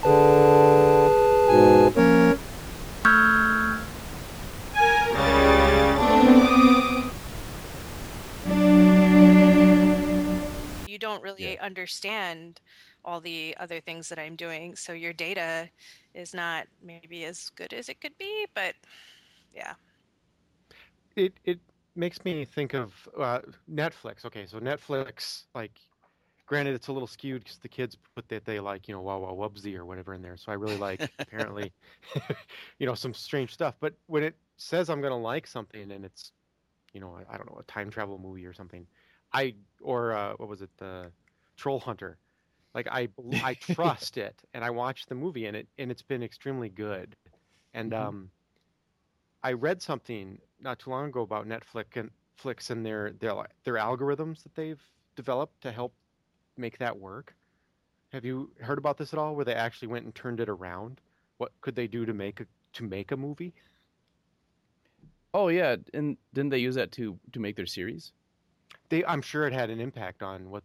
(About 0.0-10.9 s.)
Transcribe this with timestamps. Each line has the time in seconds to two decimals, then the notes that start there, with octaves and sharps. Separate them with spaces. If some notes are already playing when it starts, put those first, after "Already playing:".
0.03 D3 G#4 B4 A5
1.48 G#2 B2 G#5
1.97 F3 A#3 C#4 A#4 C#5
3.05 A3 C#6 E6 F6 G6 G#6
4.76 A#4 G#5
5.12 C#2 C#3 G3 A6
5.99 A3 B3 C4 D4
6.40 D6 D#6
8.45 F#3 D4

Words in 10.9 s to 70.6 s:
you don't really Yeah. understand all the other things that I'm doing. So your data is not maybe as good as it could be, but yeah. it it makes me think of uh, Netflix. Okay, so Netflix, like, granted, it's a little skewed because the kids put that they like, you know, wow wow Wubbzy or whatever in there. So I really like apparently, you know, some strange stuff. But when it says I'm gonna like something and it's, you know, I, I don't know, a time travel movie or something, I or uh, what was it, the Troll Hunter. Like I, I trust it, and I watched the movie, and it and it's been extremely good. And Mhm. um, I read something not too long ago about Netflix and Flix and their their their algorithms that they've developed to help make that work. Have you heard about this at all? Where they actually went and turned it around? What could they do to make a to make a movie? Oh yeah, and didn't they use that to to make their series? They, I'm sure it had an impact on what